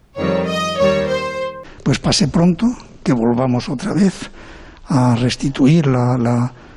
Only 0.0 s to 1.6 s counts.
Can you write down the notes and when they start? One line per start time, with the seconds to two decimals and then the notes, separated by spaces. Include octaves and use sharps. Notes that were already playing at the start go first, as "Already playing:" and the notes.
0.17 F2 D#3 G3 C#5
0.48 D#5
0.79 D#2 D#3 G3 C#5
1.10 C5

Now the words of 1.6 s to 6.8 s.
pues pase pronto, que volvamos otra vez a restituir la, la,